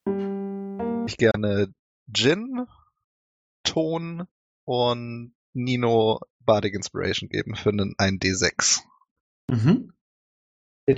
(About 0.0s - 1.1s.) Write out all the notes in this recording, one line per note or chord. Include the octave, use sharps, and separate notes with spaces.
G3
A#3